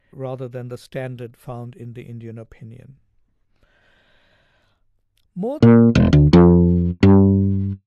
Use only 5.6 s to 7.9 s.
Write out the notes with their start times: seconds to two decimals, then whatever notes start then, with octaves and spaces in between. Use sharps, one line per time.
5.62 A#2
5.95 E1
6.13 D2
6.33 F2
7.03 G2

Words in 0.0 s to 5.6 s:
rather than the standard found in the Indian opinion. More